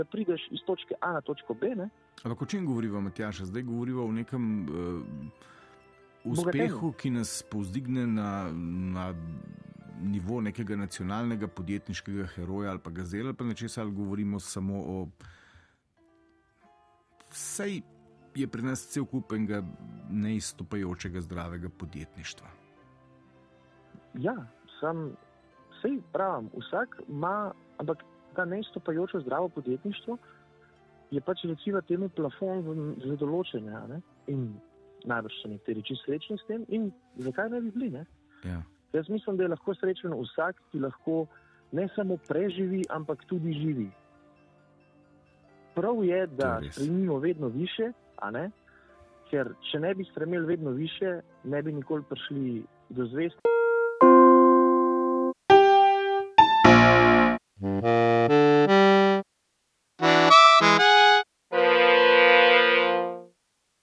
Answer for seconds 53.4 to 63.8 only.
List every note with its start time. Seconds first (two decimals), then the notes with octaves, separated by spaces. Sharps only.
53.45 A#4
54.01 C4 F4 C5 C6
55.50 G4
56.38 A5
56.64 A#1
57.59 G2
57.82 A#2
58.28 D3
58.67 G3
60.02 E3 D4 F#4
60.30 E5 D6 E6
60.61 E3 G#3
60.79 G#4 F#5 G#5
61.53 F3 A#3 B4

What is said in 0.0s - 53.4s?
prideš iz točke A na točko B. Ne? Ampak o čem govorimo, Matjaš? Zdaj govorimo o nekem uh, uspehu, ki nas povzdigne na, na nivo nekega nacionalnega podjetniškega heroja ali pa gazela, pa nečesa ali govorimo samo o. Vsej je pri nas cel kup enega neizstopajočega zdravega podjetništva. Ja, sem vsej pravim, vsak ima, ampak ta neizstopajoče zdravo podjetništvo je pač recimo temu plafon za določenje. In najbrž so nekateri čisto srečni s tem, in zakaj ne bi bili? Ja. Jaz mislim, da je lahko srečen vsak, ki lahko ne samo preživi, ampak tudi živi. Prav je, da stremimo vedno više, ker če ne bi stremeli vedno više, ne bi nikoli prišli do zvest,